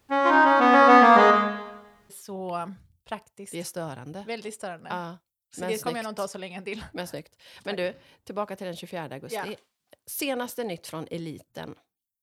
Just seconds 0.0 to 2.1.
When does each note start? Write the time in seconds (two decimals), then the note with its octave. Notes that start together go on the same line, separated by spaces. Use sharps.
0.11 C#4
0.25 F4
0.29 D#4
0.44 C#4
0.59 B3
0.73 C#4
0.87 B3
1.01 A#3
1.15 G#3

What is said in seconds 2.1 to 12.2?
så praktiskt. Det är störande. Väldigt störande. Ja, så det kommer jag nog ta så länge till. Men snyggt. Men du, tillbaka till den 24 augusti. Ja. Senaste nytt från eliten.